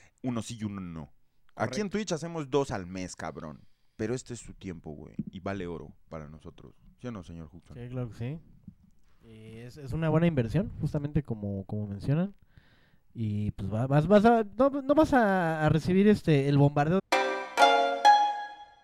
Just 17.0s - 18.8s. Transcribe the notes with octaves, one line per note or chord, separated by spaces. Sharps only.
G3 C4 G4
A#3 C#4 F5
G#5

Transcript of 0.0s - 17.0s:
Uno sí y uno no. Aquí en Twitch hacemos dos al mes, cabrón. Pero este es su tiempo, güey. Y vale oro para nosotros. ¿Sí o no, señor Huxon? Sí, claro que sí. Y es, es una buena inversión, justamente como, como mencionan. Y pues va- vas, vas a, no, no vas a, a recibir este el bombardeo